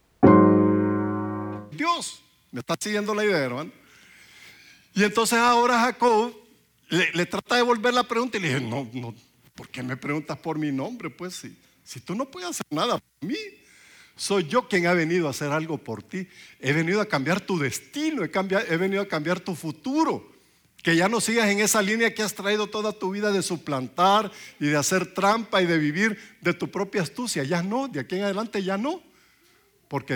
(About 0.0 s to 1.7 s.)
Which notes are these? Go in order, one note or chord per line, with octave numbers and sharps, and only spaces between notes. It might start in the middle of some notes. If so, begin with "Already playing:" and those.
G#2 F#3 D#4 C6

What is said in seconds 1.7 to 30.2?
Dios. ¿Me estás siguiendo la idea, hermano? Y entonces ahora Jacob le, trata de volver la pregunta y le dije, no, no, ¿por qué me preguntas por mi nombre? Pues si, si tú no puedes hacer nada por mí, soy yo quien ha venido a hacer algo por ti. He venido a cambiar tu destino, he venido a cambiar tu futuro. Que ya no sigas en esa línea que has traído toda tu vida de suplantar y de hacer trampa y de vivir de tu propia astucia. Ya no, de aquí en adelante ya no. Porque